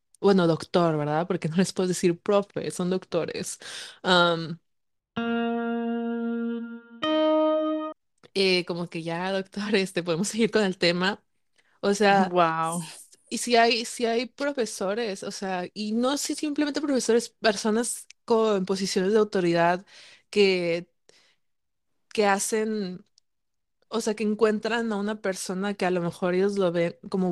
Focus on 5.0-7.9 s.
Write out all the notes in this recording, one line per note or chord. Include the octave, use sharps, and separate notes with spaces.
A#3
D#4 D#5